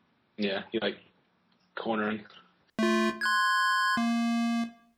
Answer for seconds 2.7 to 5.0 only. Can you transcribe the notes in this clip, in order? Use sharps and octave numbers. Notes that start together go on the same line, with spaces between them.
A3 F4
C6 F#6 G#6
A#3